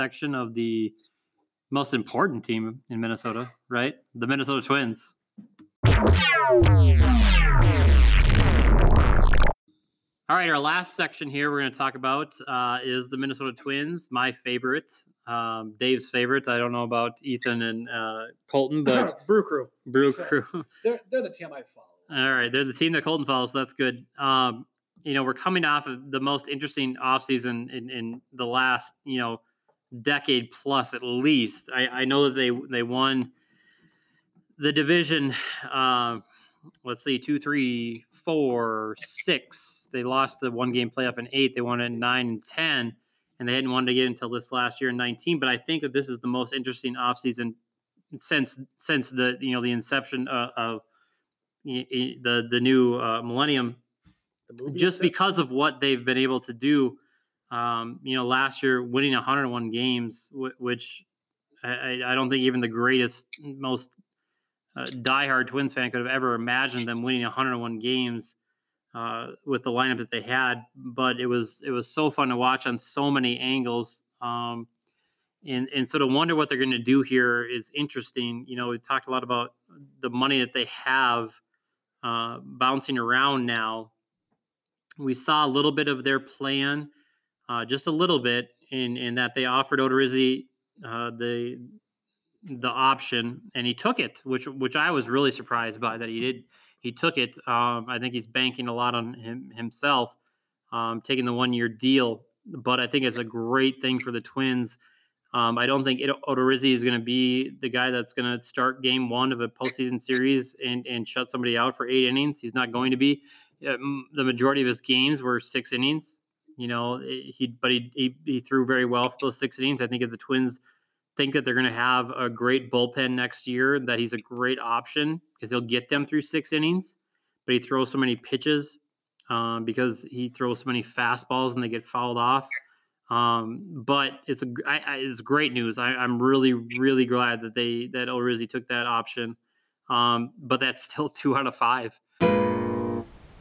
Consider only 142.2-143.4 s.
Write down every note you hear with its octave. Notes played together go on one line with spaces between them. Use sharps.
G2 A#2 G#3 B4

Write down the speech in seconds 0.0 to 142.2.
section of the most important team in Minnesota, right? The Minnesota Twins. All right, our last section here we're going to talk about uh, is the Minnesota Twins, my favorite, um, Dave's favorite. I don't know about Ethan and uh, Colton, but Brew Crew. Brew Crew. They're they're the team I follow. All right, they're the team that Colton follows, so that's good. Um, you know, we're coming off of the most interesting offseason in, in the last, you know, decade plus at least. I, I know that they they won the division. Uh, let's see, two, three, four, six. They lost the one game playoff in eight. They won it in nine and ten, and they hadn't won again until this last year in nineteen. But I think that this is the most interesting offseason since since the you know the inception of, of y- the the new uh, millennium just itself. because of what they've been able to do. Um, you know, last year winning 101 games, wh- which I, I- I don't think even the greatest, most uh, diehard Twins fan could have ever imagined them winning 101 games uh, with the lineup that they had. But it was it was so fun to watch on so many angles. Um, and and so to wonder what they're going to do here is interesting. You know, we talked a lot about the money that they have uh, bouncing around now we saw a little bit of their plan, uh, just a little bit, in in that they offered Odorizzi uh, the the option, and he took it, which which I was really surprised by that he did. He took it. Um, I think he's banking a lot on him himself, um, taking the one year deal. But I think it's a great thing for the Twins. Um, I don't think Odorizzi is going to be the guy that's going to start game one of a postseason series and, and shut somebody out for eight innings. He's not going to be the majority of his games were six innings. You know, eh, he but he, he he threw very well for those six innings. I think if the Twins think that they're going to have a great bullpen next year, that he's a great option because he'll get them through six innings. But he throws so many pitches um, because he throws so many fastballs and they get fouled off. Um, but it's a I, I, it's great news. I, I'm really really glad that they that Orizzi took that option. Um, but that's still two out of five.